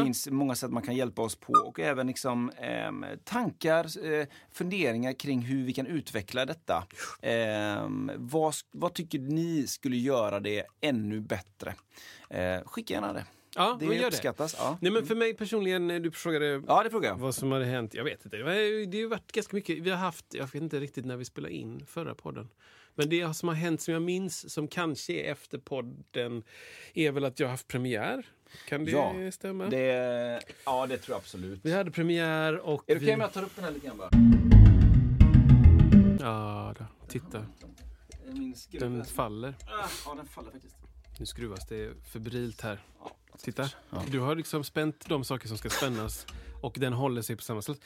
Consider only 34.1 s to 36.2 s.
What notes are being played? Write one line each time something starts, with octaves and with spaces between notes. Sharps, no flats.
A#2
F2
G#1
F#2
D#3
B2
D#3
B2
B2
E2
D#3
G3